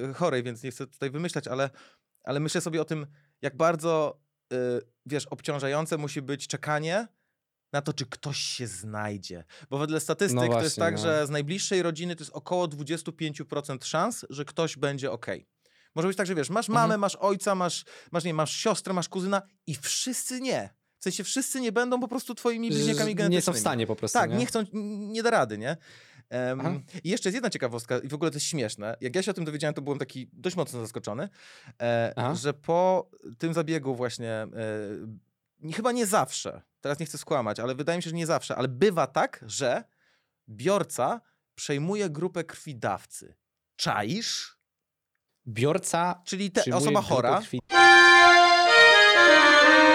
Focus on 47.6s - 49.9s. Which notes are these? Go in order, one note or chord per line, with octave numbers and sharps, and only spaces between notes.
F4 G5
F5
A#4 D#5
G#4
F4 D5
D#4
D4
D4
D#4 C5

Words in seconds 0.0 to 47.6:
y, chorej, więc nie chcę tutaj wymyślać, ale, ale myślę sobie o tym, jak bardzo, y, wiesz, obciążające musi być czekanie na to, czy ktoś się znajdzie. Bo wedle statystyk No to jest właśnie, tak, no. że z najbliższej rodziny to jest około 25% szans, że ktoś będzie ok. Może być tak, że wiesz, masz mamę, Mhm. masz ojca, masz, masz, nie, masz siostrę, masz kuzyna i wszyscy nie. Sensie wszyscy nie będą po prostu twoimi bliźniakami genetycznymi. Nie są w stanie po prostu. Tak, nie? nie chcą, nie da rady, nie? Aha. I jeszcze jest jedna ciekawostka, i w ogóle to jest śmieszne. Jak ja się o tym dowiedziałem, to byłem taki dość mocno zaskoczony, e, że po tym zabiegu właśnie, e, chyba nie zawsze, teraz nie chcę skłamać, ale wydaje mi się, że nie zawsze, ale bywa tak, że biorca przejmuje grupę krwidawcy. Czaisz? Biorca, Czyli te, osoba chora,